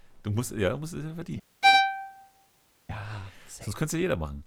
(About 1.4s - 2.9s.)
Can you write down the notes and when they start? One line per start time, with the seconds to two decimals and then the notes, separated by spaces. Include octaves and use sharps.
1.64 G5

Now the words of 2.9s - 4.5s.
Ja, safe. Sonst könnte es ja jeder machen.